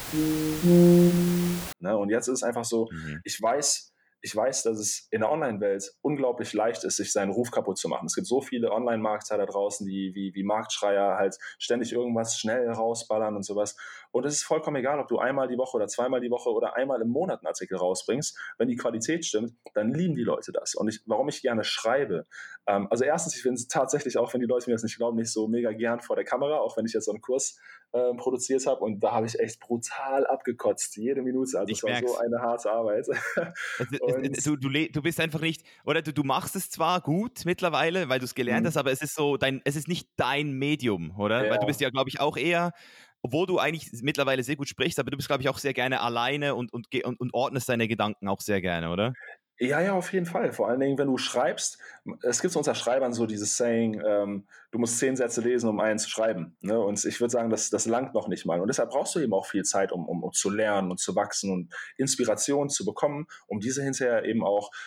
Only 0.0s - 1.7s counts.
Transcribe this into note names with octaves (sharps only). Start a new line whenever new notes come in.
D#3
F3
F3